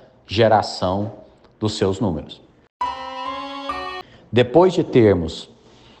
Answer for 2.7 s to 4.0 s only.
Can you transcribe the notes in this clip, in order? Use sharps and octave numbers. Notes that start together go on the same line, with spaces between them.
C4 B5
C#4 C6
F#4 D6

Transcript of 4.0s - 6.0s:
Depois de termos